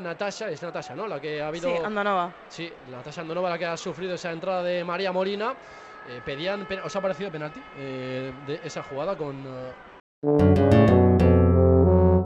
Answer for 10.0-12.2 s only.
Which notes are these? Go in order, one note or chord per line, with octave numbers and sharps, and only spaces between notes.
D3
F#2
G2 C#3
A2
F#2 B2
F2 B2
C3
F#3